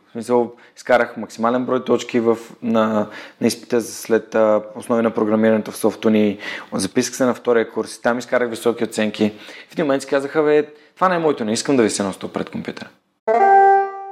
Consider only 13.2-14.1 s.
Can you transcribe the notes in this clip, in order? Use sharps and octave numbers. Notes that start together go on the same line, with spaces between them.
A3
A#3
G4